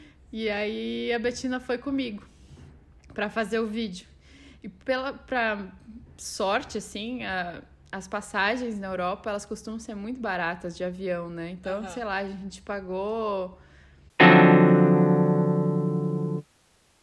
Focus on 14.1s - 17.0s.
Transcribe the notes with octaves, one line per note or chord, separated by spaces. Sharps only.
D3 F3 F#3 C4 D4 D#4